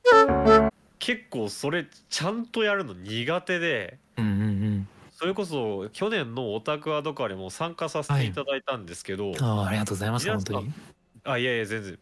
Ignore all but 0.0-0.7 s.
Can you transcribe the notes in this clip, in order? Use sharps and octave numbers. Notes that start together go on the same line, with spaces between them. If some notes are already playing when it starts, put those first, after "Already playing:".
B4
C#4 A4
D2
A3 A4